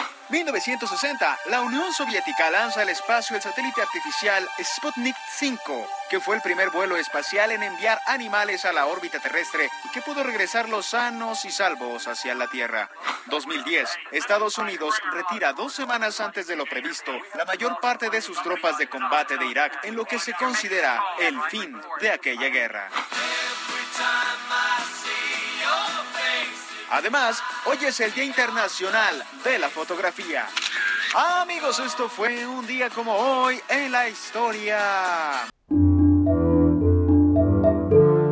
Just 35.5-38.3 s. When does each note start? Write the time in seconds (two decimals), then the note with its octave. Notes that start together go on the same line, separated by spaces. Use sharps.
35.71 F2 D4
35.99 D4
36.26 E2 E5
36.53 D4
36.81 F2 A4
37.08 D4
37.36 E2 G2 E5
37.64 E5
37.91 D3 F3 A4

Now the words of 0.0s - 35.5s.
1960, la Unión Soviética lanza al espacio el satélite artificial Sputnik 5, que fue el primer vuelo espacial en enviar animales a la órbita terrestre y que pudo regresarlos sanos y salvos hacia la Tierra. 2010, Estados Unidos retira dos semanas antes de lo previsto la mayor parte de sus tropas de combate de Irak en lo que se considera el fin de aquella guerra. Además, hoy es el Día Internacional de la Fotografía. amigos, esto fue un día como hoy en la historia.